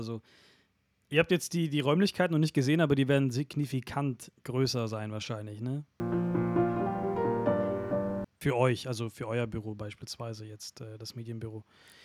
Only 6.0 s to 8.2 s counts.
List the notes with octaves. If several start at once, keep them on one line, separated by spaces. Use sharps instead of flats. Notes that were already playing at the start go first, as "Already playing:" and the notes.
Already playing: A#2 F3
F3
A#2
A#2 F4
G3 F4
G4
G3
A#4
A#2
G2 D5
G3
G2 D5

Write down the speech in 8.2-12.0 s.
Für euch, also für euer Büro beispielsweise jetzt, äh, das Medienbüro.